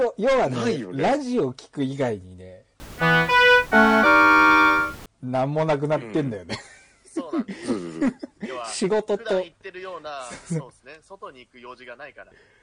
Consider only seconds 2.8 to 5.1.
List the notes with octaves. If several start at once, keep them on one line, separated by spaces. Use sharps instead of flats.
E3 B3
B4
A3 C#4 F#5
G2 D#4 D5 C#6 D6 F6